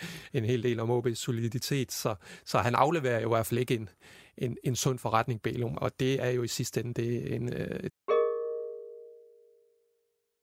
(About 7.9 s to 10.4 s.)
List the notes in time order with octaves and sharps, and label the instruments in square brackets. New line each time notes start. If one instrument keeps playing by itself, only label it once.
[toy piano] G4 G#4 A#4 D#5